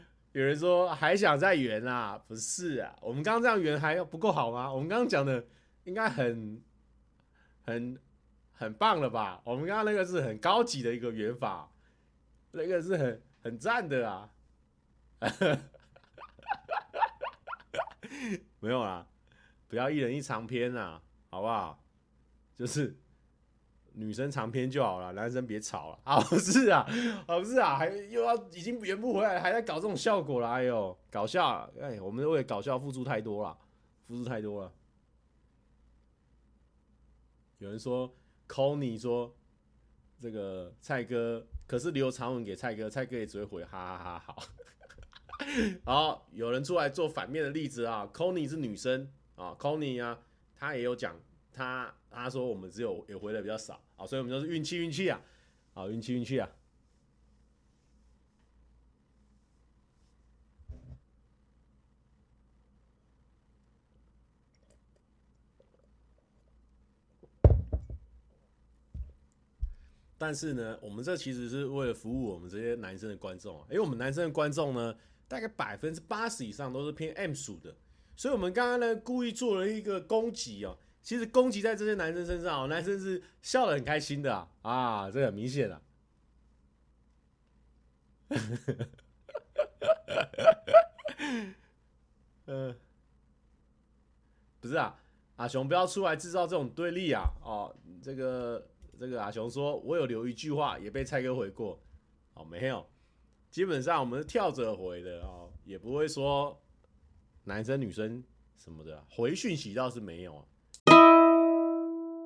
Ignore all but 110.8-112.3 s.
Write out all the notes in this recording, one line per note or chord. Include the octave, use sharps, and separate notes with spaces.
E4 D#5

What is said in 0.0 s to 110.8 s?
有人说还想再圆啊？不是啊，我们刚刚这样圆还不够好吗？我们刚刚讲的应该很、很、很棒了吧？我们刚刚那个是很高级的一个圆法，那个是很很赞的啊。没有啦，不要一人一长篇啊，好不好？就是女生长篇就好了，男生别吵了。啊，不是啊，啊不是啊，还又要已经圆不回来，还在搞这种效果了。哎呦，搞笑！哎，我们为搞笑付出太多了，付出太多了。有人说，call 你说 这个蔡哥，可是留长文给蔡哥，蔡哥也只会回哈哈哈哈。好。好，有人出来做反面的例子啊，Connie 是女生啊，Connie 啊，她也有讲，他他说我们只有也回的比较少啊，所以我们就是运气运气啊，好运气运气啊。但是呢，我们这其实是为了服务我们这些男生的观众啊，因为我们男生的观众呢。大概百分之八十以上都是偏 M 属的，所以我们刚刚呢故意做了一个攻击哦。其实攻击在这些男生身上，男生是笑得很开心的啊，啊，这很明显啊。嗯，不是啊，阿雄不要出来制造这种对立啊！哦，这个这个阿雄说，我有留一句话，也被蔡哥回过，哦，没有。基本上我们是跳着回的哦，也不会说男生女生什么的回讯息倒是没有，